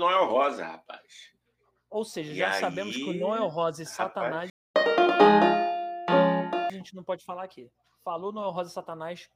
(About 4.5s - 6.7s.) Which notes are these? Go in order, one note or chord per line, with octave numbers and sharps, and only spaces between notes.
D#5
A#4
F4
F4
F3 G#3 D#4 G#4
F4
F3 G#3 C#4
F4